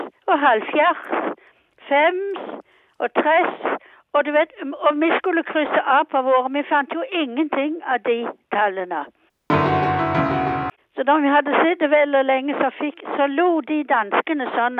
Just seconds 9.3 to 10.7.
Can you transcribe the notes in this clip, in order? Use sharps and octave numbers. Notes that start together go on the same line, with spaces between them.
G1 F#2 D3 E4
F#4
F#4
E4
E1 D2 C#3 E4
F#4
F#4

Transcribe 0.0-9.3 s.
og halvfjerds, fems og tress. Og du vet, og vi skulle krysse av på våre. Vi fant jo ingenting av de tallene.